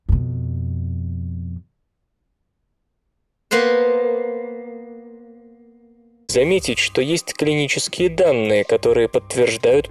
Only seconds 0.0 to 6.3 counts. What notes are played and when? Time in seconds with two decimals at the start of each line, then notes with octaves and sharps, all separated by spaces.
0.09 F2 B2
3.51 A#3 B3 B4 C5